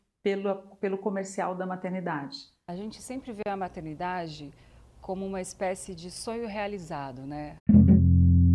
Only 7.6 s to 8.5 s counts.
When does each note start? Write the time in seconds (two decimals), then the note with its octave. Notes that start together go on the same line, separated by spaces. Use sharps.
7.69 A3
7.73 F2 C3 G#3 A#3
7.88 F#3 G#3